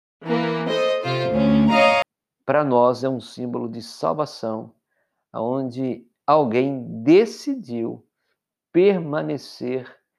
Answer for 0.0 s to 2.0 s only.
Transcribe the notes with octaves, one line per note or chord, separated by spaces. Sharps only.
E3 A#3
A4 C5 D#5
C3 F4 C5
D2 C#4
C#5 D#5 F5 A#5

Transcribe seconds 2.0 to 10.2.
para nós é um símbolo de salvação, onde alguém decidiu permanecer